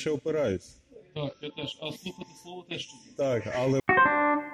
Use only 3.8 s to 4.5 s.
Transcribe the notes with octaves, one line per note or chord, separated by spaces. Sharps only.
F#4
C5
D4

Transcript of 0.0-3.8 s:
ще опираюсь. Так, я теж. А слухати слово теж. Так, але